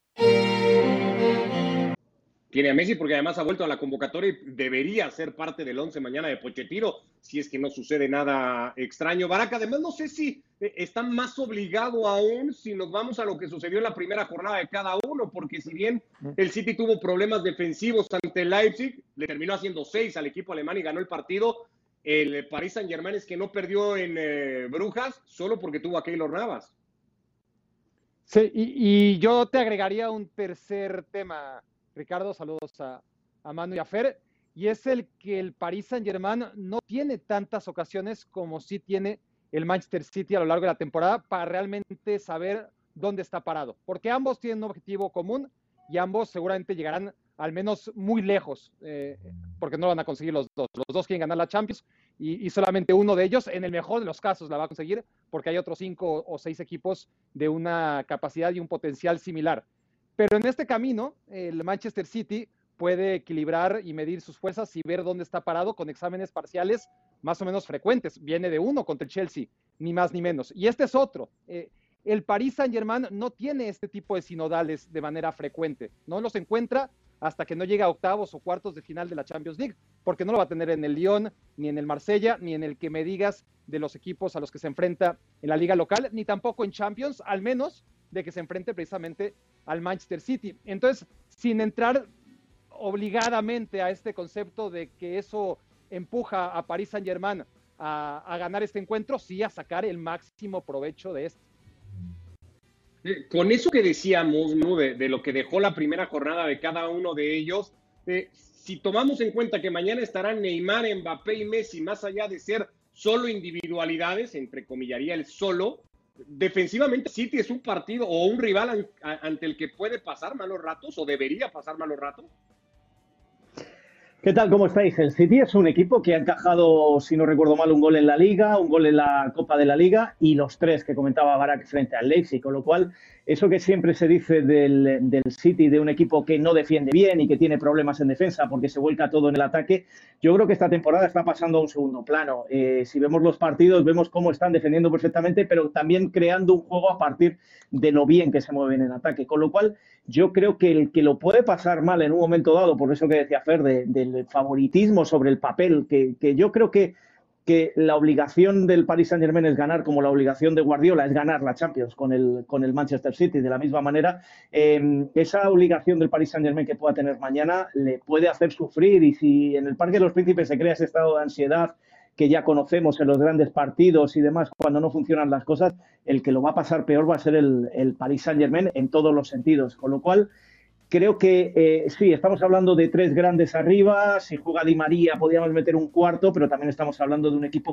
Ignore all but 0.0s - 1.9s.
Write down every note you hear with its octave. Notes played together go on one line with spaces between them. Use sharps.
A#2 G3 A#4
C4
A#3
A#2 F3 C4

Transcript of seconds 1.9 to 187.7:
tiene a Messi porque además ha vuelto a la convocatoria y debería ser parte del 11 mañana de Pochettino si es que no sucede nada extraño. Baraca, además no sé si está más obligado aún si nos vamos a lo que sucedió en la primera jornada de cada uno, porque si bien el City tuvo problemas defensivos ante Leipzig, le terminó haciendo seis al equipo alemán y ganó el partido, el Paris Saint Germain es que no perdió en eh, Brujas solo porque tuvo a Keylor Navas. Sí, y yo te agregaría un tercer tema. Ricardo, saludos a, a, Manu y a Fer, y es el que el Paris Saint Germain no tiene tantas ocasiones como sí tiene el Manchester City a lo largo de la temporada para realmente saber dónde está parado, porque ambos tienen un objetivo común y ambos seguramente llegarán al menos muy lejos, eh, porque no lo van a conseguir los dos. Los dos quieren ganar la Champions y, y, solamente uno de ellos, en el mejor de los casos, la va a conseguir, porque hay otros cinco o seis equipos de una capacidad y un potencial similar. Pero en este camino, el Manchester City puede equilibrar y medir sus fuerzas y ver dónde está parado con exámenes parciales más o menos frecuentes. Viene de uno contra el Chelsea, ni más ni menos. Y este es otro. Eh, el Paris Saint Germain no tiene este tipo de sinodales de manera frecuente. No los encuentra hasta que no llegue a octavos o cuartos de final de la Champions League, porque no lo va a tener en el Lyon, ni en el Marsella, ni en el que me digas de los equipos a los que se enfrenta en la liga local, ni tampoco en Champions, al menos de que se enfrente precisamente al Manchester City. Entonces, sin entrar obligadamente a este concepto de que eso empuja a Paris Saint Germain a, ganar este encuentro, sí a sacar el máximo provecho de esto. Eh, Con eso que decíamos, ¿no? De, de lo que dejó la primera jornada de cada uno de ellos, eh, si tomamos en cuenta que mañana estarán Neymar, Mbappé y Messi, más allá de ser solo individualidades, entre comillaría el solo, defensivamente City es un partido o un rival ante el que puede pasar malos ratos o debería pasar malos ratos. ¿Qué tal? ¿Cómo estáis? El City es un equipo que ha encajado, si no recuerdo mal, un gol en la Liga, un gol en la Copa de la Liga y los tres que comentaba Barak frente al Leipzig. Con lo cual, eso que siempre se dice del, City, de un equipo que no defiende bien y que tiene problemas en defensa porque se vuelca todo en el ataque, yo creo que esta temporada está pasando a un segundo plano. Eh, si vemos los partidos, vemos cómo están defendiendo perfectamente, pero también creando un juego a partir de lo bien que se mueven en ataque. Con lo cual, yo creo que el que lo puede pasar mal en un momento dado, por eso que decía Fer, de- del favoritismo sobre el papel, que, que yo creo que, que la obligación del Paris Saint Germain es ganar, como la obligación de Guardiola es ganar la Champions con el, con el Manchester City. De la misma manera, eh, esa obligación del Paris Saint Germain que pueda tener mañana le puede hacer sufrir. Y si en el Parque de los Príncipes se crea ese estado de ansiedad que ya conocemos en los grandes partidos y demás, cuando no funcionan las cosas, el que lo va a pasar peor va a ser el, el Paris Saint Germain en todos los sentidos. Con lo cual, creo que eh, sí, estamos hablando de tres grandes arriba. Si juega Di María, podríamos meter un cuarto, pero también estamos hablando de un equipo